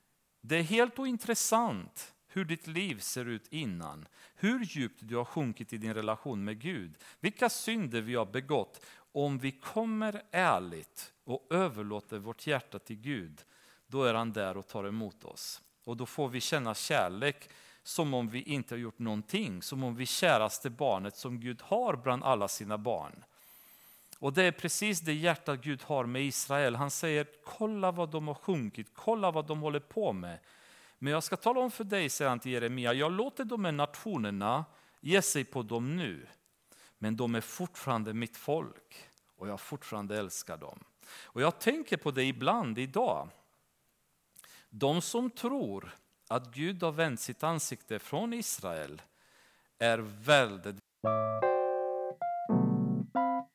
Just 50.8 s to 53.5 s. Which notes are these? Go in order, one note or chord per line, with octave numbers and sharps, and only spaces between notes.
A2 C#5 E5 D6
F#4 C5 D5 G5
F5
B2 D3 F#3 G3 A3 B3
C4 F5 B5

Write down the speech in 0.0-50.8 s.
Det är helt ointressant hur ditt liv ser ut innan, hur djupt du har sjunkit i din relation med Gud, vilka synder vi har begått. Om vi kommer ärligt och överlåter vårt hjärta till Gud, då är han där och tar emot oss. Och då får vi känna kärlek som om vi inte har gjort någonting, som om vi käraste barnet som Gud har bland alla sina barn. Och det är precis det hjärta Gud har med Israel. Han säger, kolla vad de har sjunkit, kolla vad de håller på med. Men jag ska tala om för dig, säger han till Jeremia, jag låter de här nationerna ge sig på dem nu. Men de är fortfarande mitt folk och jag fortfarande älskar dem. Och jag tänker på det ibland idag. De som tror att Gud har vänt sitt ansikte från Israel är väldigt,